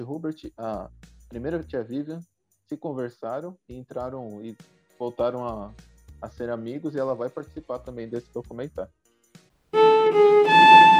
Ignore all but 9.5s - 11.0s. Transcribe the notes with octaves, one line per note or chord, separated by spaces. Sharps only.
A4
G#4
A5